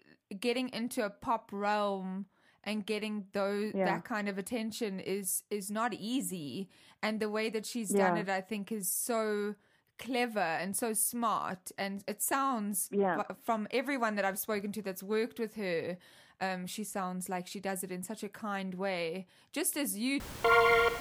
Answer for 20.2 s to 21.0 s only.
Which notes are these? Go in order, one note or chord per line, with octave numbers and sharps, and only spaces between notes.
A#4 F5 C6 C#6